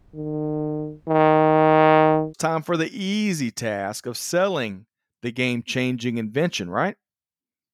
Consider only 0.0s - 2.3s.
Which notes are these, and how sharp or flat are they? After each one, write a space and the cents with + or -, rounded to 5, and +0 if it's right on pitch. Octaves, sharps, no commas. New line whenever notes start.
D#3 -40
D#3 +5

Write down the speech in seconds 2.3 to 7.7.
time for the easy task of selling the game changing invention, right?